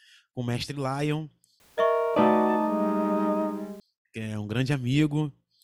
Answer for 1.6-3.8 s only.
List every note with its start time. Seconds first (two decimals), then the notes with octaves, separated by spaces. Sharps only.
1.78 A#4 D#5 E5 C#6
2.16 A3 D#4 F#4 B4 D5 A5
2.65 G3 G#3